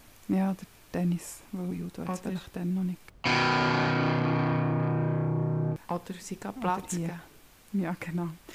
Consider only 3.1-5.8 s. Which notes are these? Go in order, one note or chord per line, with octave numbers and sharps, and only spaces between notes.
B2 D#3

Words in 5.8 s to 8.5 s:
Oder sie gehen Oder Platz geben. Ja, genau.